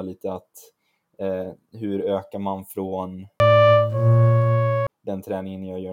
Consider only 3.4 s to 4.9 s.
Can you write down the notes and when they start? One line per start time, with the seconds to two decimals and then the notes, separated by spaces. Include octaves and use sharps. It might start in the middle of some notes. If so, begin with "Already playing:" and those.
Already playing: A2 D5
3.94 A#2 C#5